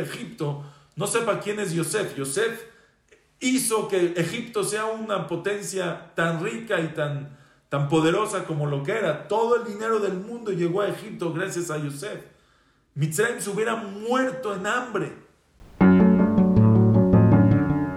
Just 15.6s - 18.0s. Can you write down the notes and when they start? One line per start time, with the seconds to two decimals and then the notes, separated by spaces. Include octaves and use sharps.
15.81 F#2 F#3
16.00 F#2 A3
16.19 G2 A3
16.38 F#3
16.56 A2
16.75 F#3
16.94 F#2 F#3
17.13 F2 A2
17.32 F#2 D3
17.51 D3
17.70 D3